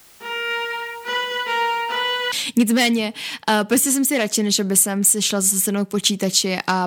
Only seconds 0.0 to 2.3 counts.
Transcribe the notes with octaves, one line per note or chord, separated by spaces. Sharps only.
A#4
B4
A#4
B4